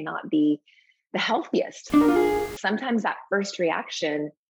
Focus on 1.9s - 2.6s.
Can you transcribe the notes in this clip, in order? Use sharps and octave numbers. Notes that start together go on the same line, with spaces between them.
D4
A#4
F4
G#4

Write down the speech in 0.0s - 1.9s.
not be the healthiest.